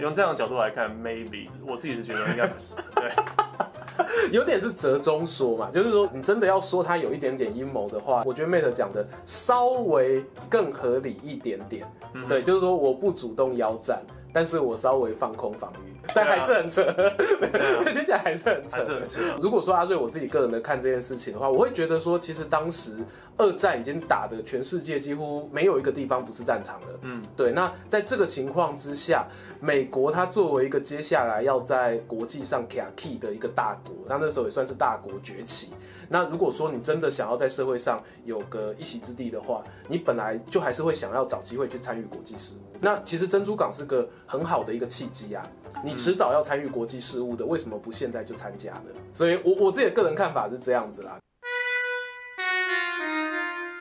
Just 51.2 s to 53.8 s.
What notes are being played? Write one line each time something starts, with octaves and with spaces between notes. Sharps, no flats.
B4
F#4
F4
D#4
F4